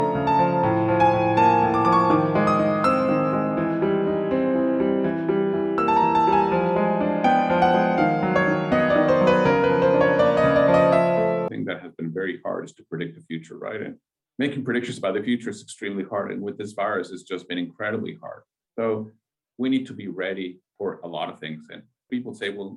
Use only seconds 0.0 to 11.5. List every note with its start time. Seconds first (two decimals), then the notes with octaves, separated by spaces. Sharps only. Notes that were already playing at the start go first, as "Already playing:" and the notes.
Already playing: C#3 F3 A3 D4 A#5
0.15 C#3
0.27 A5
0.39 F3
0.63 A2
0.88 F3
1.00 G#5
1.13 A2
1.37 A#3 A5
1.62 A2
1.74 D6
1.85 F3 D6
1.92 C#6
2.10 D#3 D6
2.35 G#3
2.47 D#6
2.59 D#4
2.84 C4 E6
3.09 D#3
3.33 G#3
3.57 E3
3.82 G3
4.07 D#4
4.31 C4
4.55 E3
4.80 G3
5.04 E3
5.29 G3
5.53 E3
5.78 A#3 E6
5.88 A5
5.97 A#5
6.02 E3
6.15 A5
6.27 G3
6.32 G#5
6.52 F3
6.76 G#3
7.01 D4
7.24 B3 G5
7.50 F3
7.62 F#5
7.74 G#3
7.98 D#3 F5
8.23 F#3
8.36 C#5
8.48 D#3
8.72 B3 D#5
8.90 D5
8.96 D#3
9.08 C5
9.21 F#3
9.27 B4
9.45 C#3 A#4
9.64 B4
9.70 F3
9.82 C5
9.94 D4
10.01 C#5
10.19 A#3 D5
10.37 D#5
10.44 C#3
10.56 D5
10.68 F3
10.74 D#5
10.92 F3 E5
11.17 A3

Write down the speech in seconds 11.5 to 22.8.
thing that has been very hard is to predict the future, right? And making predictions about the future is extremely hard. And with this virus, it's just been incredibly hard. So we need to be ready for a lot of things. And people say, well,